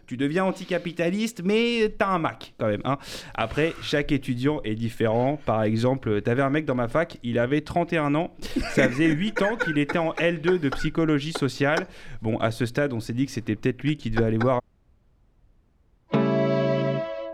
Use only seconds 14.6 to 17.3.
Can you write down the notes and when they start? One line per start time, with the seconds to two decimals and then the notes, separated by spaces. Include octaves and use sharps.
16.13 C#3 G3 A3 E4 C#5 E5